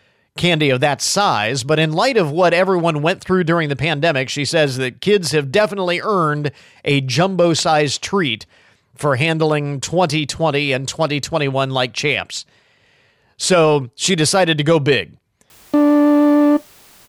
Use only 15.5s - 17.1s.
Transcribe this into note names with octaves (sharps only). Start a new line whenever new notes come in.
D4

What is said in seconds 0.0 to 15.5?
candy of that size, but in light of what everyone went through during the pandemic, she says that kids have definitely earned a jumbo sized treat for handling 2020 and 2021 like champs. So she decided to go big.